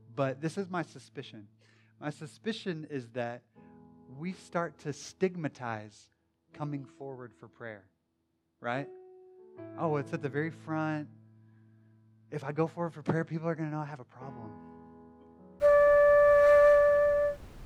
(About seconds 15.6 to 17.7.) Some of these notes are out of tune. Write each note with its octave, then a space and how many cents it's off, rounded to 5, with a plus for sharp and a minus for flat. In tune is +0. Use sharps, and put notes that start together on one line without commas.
D5 -15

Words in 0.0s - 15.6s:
But this is my suspicion. My suspicion is that we start to stigmatize coming forward for prayer right? Oh, it's at the very front. If I go forward for prayer, people are going to know I have a problem.